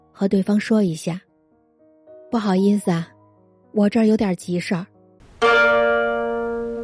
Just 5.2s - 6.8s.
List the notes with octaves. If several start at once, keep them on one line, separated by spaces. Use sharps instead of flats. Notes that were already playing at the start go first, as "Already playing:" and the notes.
A#3 D5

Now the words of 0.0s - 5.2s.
和对方说一下。不好意思啊，我这儿有点急事儿，